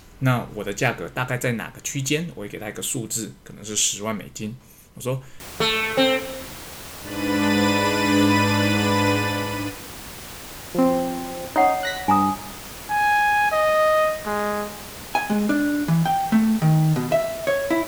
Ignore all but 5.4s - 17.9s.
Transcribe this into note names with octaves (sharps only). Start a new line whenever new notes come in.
A3
C4
G#2 D4 B4 B5 A6 D#7
F3 C4
C#4 D#4 C#5 F#5
F#6 A#6 B6
G2 G#5 A#5 D#6
G#5
D#5
G#3
G#5
G#3
D4
E3
G5
A3
D#3
B2
E5
C#5
E4